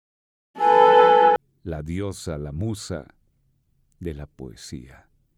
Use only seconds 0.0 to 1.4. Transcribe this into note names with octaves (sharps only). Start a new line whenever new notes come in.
A4 B4 G#5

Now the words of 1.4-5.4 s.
la diosa, la musa de la poesía.